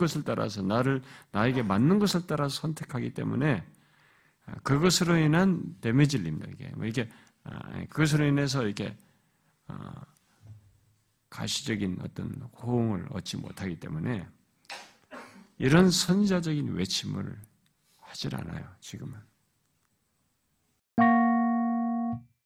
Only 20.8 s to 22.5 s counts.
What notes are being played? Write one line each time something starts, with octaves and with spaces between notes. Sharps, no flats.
A#3 F5 F#5 C#6 A#6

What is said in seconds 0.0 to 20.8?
것을 따라서 나를 나에게 맞는 것을 따라서 선택하기 때문에 아, 그것으로 인한 데미지를 입니다. 이게 뭐 이게 아, 그것으로 인해서 이게 어, 가시적인 어떤 호응을 얻지 못하기 때문에 이런 선자적인 외침을 하질 않아요. 지금은